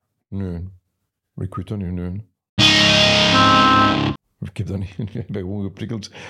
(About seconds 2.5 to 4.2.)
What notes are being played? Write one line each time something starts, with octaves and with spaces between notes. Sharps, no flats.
C#2 D#4
C4